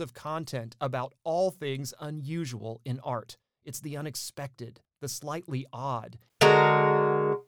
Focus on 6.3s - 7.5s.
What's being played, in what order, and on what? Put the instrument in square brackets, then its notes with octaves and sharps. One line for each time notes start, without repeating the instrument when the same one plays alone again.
[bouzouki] D3 G#3 F#4 A#4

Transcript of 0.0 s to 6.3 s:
of content about all things unusual in art. It's the unexpected, the slightly odd,